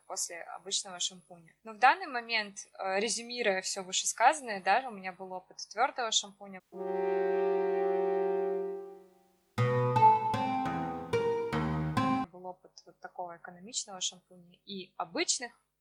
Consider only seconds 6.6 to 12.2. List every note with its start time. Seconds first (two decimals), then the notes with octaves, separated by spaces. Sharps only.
6.74 F#3 F4 G4
9.58 B2
9.96 A4
10.34 C4
10.65 E2
11.13 A#4
11.53 D#2
11.97 C4